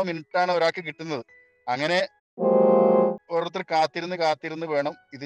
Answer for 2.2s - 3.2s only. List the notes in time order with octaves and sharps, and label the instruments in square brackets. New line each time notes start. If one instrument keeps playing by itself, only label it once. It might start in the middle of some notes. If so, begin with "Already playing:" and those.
[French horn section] F3 F#3 G#3 A#3 G4 C5